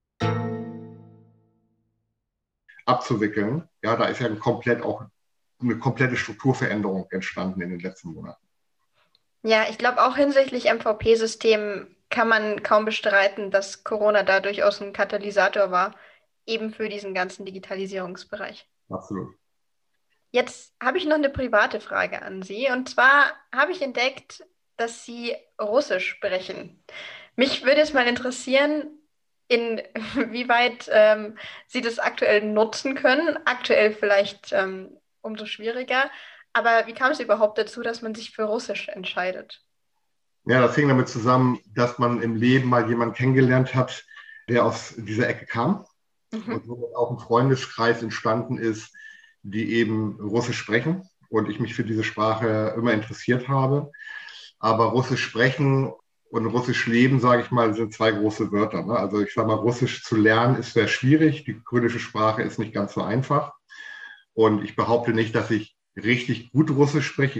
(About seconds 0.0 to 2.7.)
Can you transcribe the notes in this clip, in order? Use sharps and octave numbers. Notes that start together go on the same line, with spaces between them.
A2 E3 A#3 A4 A#6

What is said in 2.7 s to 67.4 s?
abzuwickeln. Ja, da ist ja ein komplett auch eine komplette Strukturveränderung entstanden in den letzten Monaten. Ja, ich glaube auch hinsichtlich MVP-System kann man kaum bestreiten, dass Corona da durchaus ein Katalysator war, eben für diesen ganzen Digitalisierungsbereich. Absolut. Jetzt habe ich noch eine private Frage an Sie. Und zwar habe ich entdeckt, dass Sie Russisch sprechen. Mich würde es mal interessieren, inwieweit ähm, Sie das aktuell nutzen können. Aktuell vielleicht ähm, umso schwieriger. Aber wie kam es überhaupt dazu, dass man sich für Russisch entscheidet? Ja, das hing damit zusammen, dass man im Leben mal jemanden kennengelernt hat, der aus dieser Ecke kam mhm. und somit auch ein Freundeskreis entstanden ist, die eben Russisch sprechen und ich mich für diese Sprache immer interessiert habe. Aber Russisch sprechen und Russisch leben, sage ich mal, sind zwei große Wörter. Ne? Also ich sage mal, Russisch zu lernen ist sehr schwierig. Die kyrillische Sprache ist nicht ganz so einfach. Und ich behaupte nicht, dass ich richtig gut Russisch spreche.